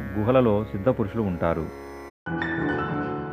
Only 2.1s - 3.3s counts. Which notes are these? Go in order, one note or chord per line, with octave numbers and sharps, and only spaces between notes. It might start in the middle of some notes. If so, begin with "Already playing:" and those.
E2 E3 F#6
A6
D2 D3
F#6
E6
D2 D3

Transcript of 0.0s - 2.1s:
గుహలలో సిద్ధపురుషులు ఉంటారు